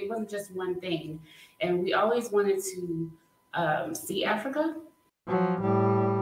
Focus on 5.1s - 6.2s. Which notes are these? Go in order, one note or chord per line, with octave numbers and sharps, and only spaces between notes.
F3 F#3
A2 G3